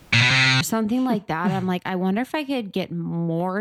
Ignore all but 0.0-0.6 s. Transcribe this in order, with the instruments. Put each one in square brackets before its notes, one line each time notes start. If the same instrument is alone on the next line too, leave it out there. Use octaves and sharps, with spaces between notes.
[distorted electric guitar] A#2
B2
C3